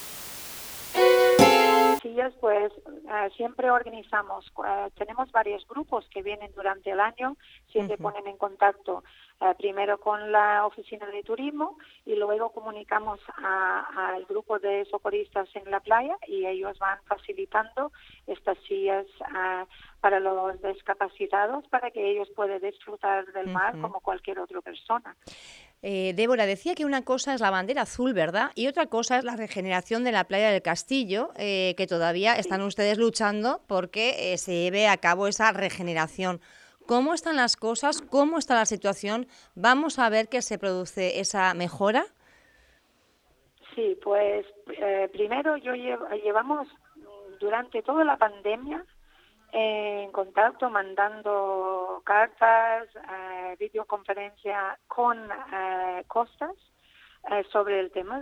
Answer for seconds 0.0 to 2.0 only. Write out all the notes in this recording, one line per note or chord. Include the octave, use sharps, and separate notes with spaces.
F#4 B4 C5
C4 G#4 A4 F5 C6